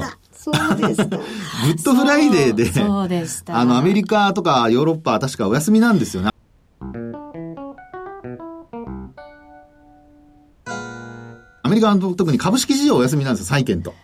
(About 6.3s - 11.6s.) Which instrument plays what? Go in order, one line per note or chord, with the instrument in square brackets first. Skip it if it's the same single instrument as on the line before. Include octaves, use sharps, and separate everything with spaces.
[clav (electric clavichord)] C2
A#2
D4
E3
C#4
F#5
F#4
G4
B2
E4
A#3
C2
[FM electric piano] D4 F#5
[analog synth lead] A#2 [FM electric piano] G#3 F4 [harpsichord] B4 F5 F#5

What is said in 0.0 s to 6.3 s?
うんそうでした。グッドフライデーで、そうでした。あの、アメリカとかヨーロッパは確かお休みなんですよね。